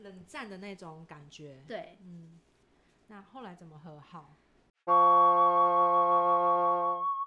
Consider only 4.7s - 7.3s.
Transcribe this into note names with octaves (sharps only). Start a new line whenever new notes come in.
F3 C#6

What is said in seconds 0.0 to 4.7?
冷冷战的那种感觉。对，嗯，那后来怎么和好？